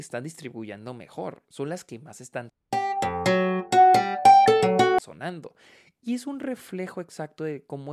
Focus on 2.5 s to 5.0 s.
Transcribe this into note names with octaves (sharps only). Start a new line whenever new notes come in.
G4
F2
F#3
F#4
G3
G5
A4
F#3
F#4